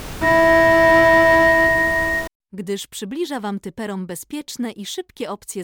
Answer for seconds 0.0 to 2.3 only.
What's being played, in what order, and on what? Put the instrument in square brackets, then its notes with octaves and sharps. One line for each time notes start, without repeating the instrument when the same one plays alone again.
[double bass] E4 [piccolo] A#6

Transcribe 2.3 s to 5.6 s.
gdyż przybliża Wam typerom bezpieczne i szybkie opcje